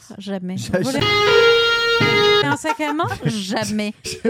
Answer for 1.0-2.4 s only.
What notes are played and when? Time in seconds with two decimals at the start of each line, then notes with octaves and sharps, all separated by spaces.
1.01 G#4
1.27 A#4
2.02 G#4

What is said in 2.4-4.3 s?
un sac à main Jamais.